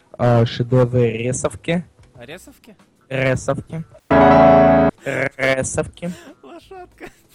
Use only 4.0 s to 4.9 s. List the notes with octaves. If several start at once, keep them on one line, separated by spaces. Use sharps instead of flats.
E2 C#3 A3 C#4 E5
F#5
E5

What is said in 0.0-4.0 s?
э, шедевры Ресовки. Ресовки? Ресовки.